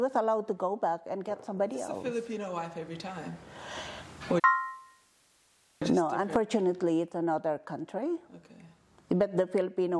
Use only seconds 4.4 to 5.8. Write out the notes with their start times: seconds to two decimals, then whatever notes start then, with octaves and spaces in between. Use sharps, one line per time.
4.44 C6 C#6 E6 F6 A#6 B6